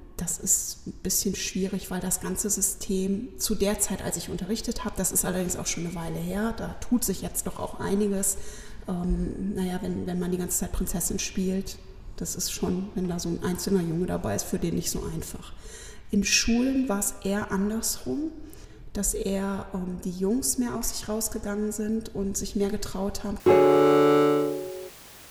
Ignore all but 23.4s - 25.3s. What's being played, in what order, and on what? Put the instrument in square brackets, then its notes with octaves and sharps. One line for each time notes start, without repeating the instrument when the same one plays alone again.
[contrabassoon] D3 [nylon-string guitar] F#4 G#4 C#5